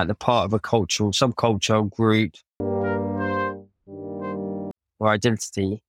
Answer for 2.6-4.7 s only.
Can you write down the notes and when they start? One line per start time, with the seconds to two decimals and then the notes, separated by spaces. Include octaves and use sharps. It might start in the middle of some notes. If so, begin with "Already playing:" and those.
Already playing: G2 G3 A#3
2.84 A#4
3.18 C5
3.87 G2 D#3 G3 A#3
4.21 C5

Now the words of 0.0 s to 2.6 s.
They're part of a cultural, subcultural group